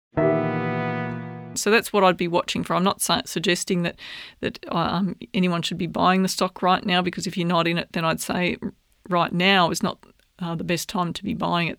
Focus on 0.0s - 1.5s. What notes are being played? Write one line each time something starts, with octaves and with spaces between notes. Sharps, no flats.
A#2 D#3 E3 B3 G4 E5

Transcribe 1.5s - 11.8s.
So that's what I'd be watching for. I'm not suggesting that that um, anyone should be buying the stock right now because if you're not in it, then I'd say right now is not uh, the best time to be buying it.